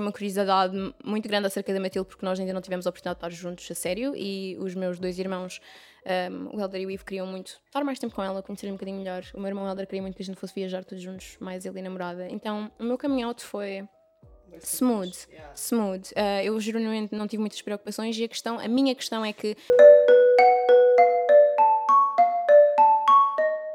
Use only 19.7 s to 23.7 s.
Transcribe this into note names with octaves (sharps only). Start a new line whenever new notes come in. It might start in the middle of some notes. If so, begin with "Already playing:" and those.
Already playing: B4
D5
B4
F#5
B4
F5
D5
A5
C#6
F5
D5
A5
C#6
D#5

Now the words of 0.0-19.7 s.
uma curiosidade muito grande acerca da Matilde porque nós ainda não tivemos a oportunidade de estar juntos a sério e os meus dois irmãos um, o Helder e o Ivo queriam muito estar mais tempo com ela, conhecer um bocadinho melhor. O meu irmão Helder queria muito que a gente fosse viajar todos juntos, mais ele e namorada. Então, o meu coming out foi smooth, smooth. Uh, eu genuinamente não tive muitas preocupações e a questão, a minha questão é que